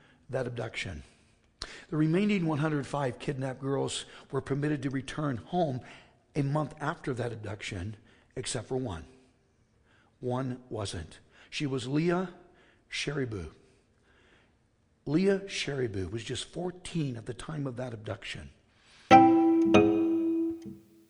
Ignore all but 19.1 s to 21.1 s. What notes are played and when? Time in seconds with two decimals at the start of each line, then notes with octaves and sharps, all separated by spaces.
19.11 C4 E4 E5 G5
19.75 G#2 D#6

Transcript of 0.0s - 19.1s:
that abduction. The remaining 105 kidnapped girls were permitted to return home a month after that abduction, except for one. One wasn't. She was Leah Sharibu. Leah Sharibu was just 14 at the time of that abduction.